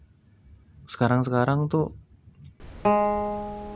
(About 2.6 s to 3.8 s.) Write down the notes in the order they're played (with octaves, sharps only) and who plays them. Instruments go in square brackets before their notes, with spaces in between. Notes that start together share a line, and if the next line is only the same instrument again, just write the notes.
[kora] G#3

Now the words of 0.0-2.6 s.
sekarang-sekarang tuh